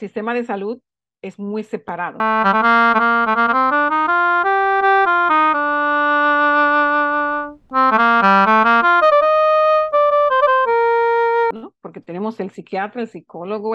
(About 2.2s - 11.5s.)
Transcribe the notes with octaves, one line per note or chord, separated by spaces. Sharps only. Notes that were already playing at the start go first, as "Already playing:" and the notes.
Already playing: A3
G3
A3
A#3
A3
A#3
A3
A#3
A#3
C4
D4
D#4
F4
G4
G4
F4
D#4
D4
C4
A3
A#3
G3
A3
A#3
F4
D#5
D5
D#5
D5
D5
C5
D5
C5
A#4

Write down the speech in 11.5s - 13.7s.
¿no? Porque tenemos el psiquiatra, el psicólogo,